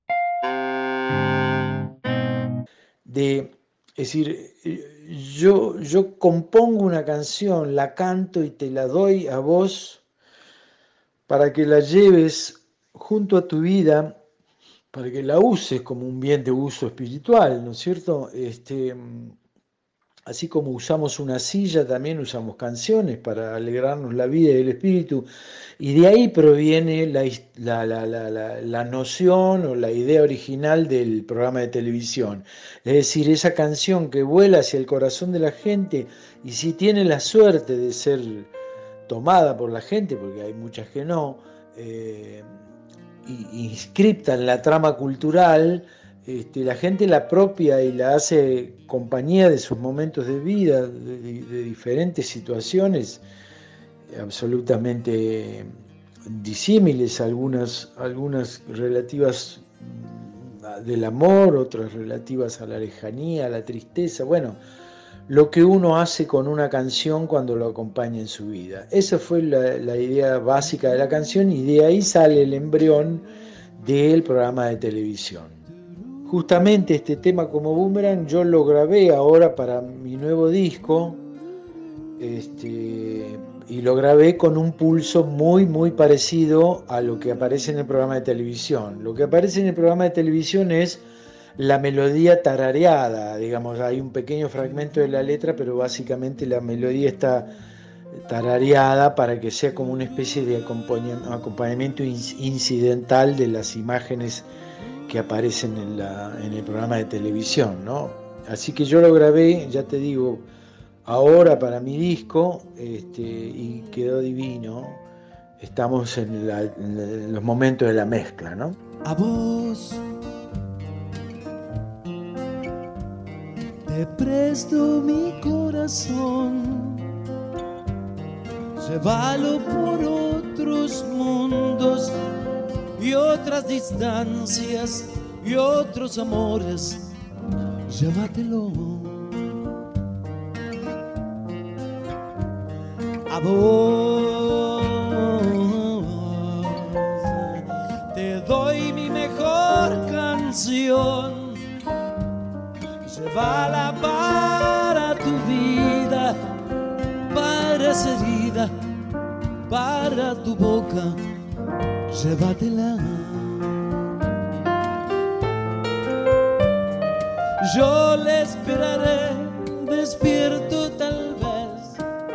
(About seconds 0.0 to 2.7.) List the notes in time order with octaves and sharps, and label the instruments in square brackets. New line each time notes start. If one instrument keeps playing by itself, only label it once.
[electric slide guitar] F5
[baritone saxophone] C3
[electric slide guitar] G#2 D3
[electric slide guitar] G#2 B2 D#4 [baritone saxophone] C4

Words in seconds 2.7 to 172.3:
de es decir, yo, yo compongo una canción, la canto y te la doy a vos para que la lleves junto a tu vida, para que la uses como un bien de uso espiritual, ¿no es cierto? Este, Así como usamos una silla, también usamos canciones para alegrarnos la vida y el espíritu. Y de ahí proviene la, la, la, la, noción o la idea original del programa de televisión. Es decir, esa canción que vuela hacia el corazón de la gente y si tiene la suerte de ser tomada por la gente, porque hay muchas que no, eh, inscripta en la trama cultural, este, la gente la propia y la hace compañía de sus momentos de vida, de, diferentes situaciones absolutamente disímiles, algunas, relativas del amor, otras relativas a la lejanía, a la tristeza, bueno, lo que uno hace con una canción cuando lo acompaña en su vida. Esa fue la idea básica de la canción y de ahí sale el embrión del programa de televisión. Justamente este tema como boomerang yo lo grabé ahora para mi nuevo disco este, y lo grabé con un pulso muy muy parecido a lo que aparece en el programa de televisión. Lo que aparece en el programa de televisión es la melodía tarareada, digamos, hay un pequeño fragmento de la letra, pero básicamente la melodía está tarareada para que sea como una especie de acompañamiento incidental de las imágenes que aparecen en, la, en el programa de televisión, ¿no? Así que yo lo grabé, ya te digo, ahora para mi disco este, y quedó divino. Estamos en, la, los momentos de la mezcla, ¿no? A vos te presto mi corazón, llévalo por otros mundos y otras distancias y otros amores, llévatelo. A vos. Te doy mi mejor canción, llévala para tu vida, para esa herida, para tu boca llévatela. Yo le esperaré despierto tal vez